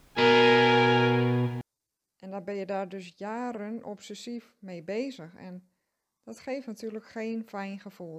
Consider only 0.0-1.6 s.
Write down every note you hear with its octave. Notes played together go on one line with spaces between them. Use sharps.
B2 A#4 G#5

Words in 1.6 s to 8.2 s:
En dan ben je daar dus jaren obsessief mee bezig. En dat geeft natuurlijk geen fijn gevoel.